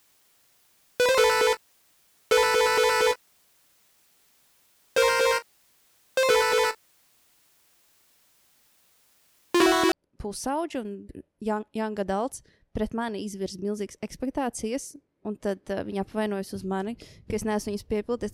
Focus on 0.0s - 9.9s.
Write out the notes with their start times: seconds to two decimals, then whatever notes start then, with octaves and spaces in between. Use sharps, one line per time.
1.00 B4
1.09 C5
1.18 A4 B4
2.31 A4 B4
4.96 A#4 C5
6.17 C5
6.29 A4 B4
9.54 F4
9.60 E4 F#4